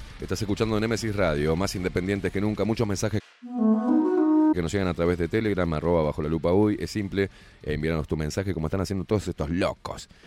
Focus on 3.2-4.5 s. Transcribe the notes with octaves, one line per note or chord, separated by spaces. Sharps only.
B3
A3
B3
D#4
F#4
D#4